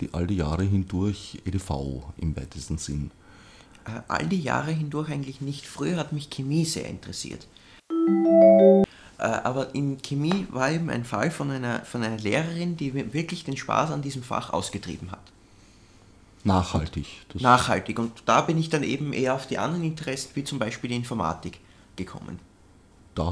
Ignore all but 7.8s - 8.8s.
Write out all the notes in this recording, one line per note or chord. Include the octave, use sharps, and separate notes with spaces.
E4
G3
G3 E5
G3 C#5
G3 G4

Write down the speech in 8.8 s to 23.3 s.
Äh, aber in Chemie war eben ein Fall von einer, von einer Lehrerin, die wirklich den Spaß an diesem Fach ausgetrieben hat. Nachhaltig. Nachhaltig. Und da bin ich dann eben eher auf die anderen Interessen, wie zum Beispiel die Informatik, gekommen. Da